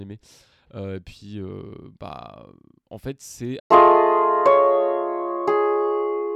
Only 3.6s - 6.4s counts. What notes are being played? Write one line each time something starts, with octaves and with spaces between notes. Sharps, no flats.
A3 F4 G#4 D#5
C#5
G#4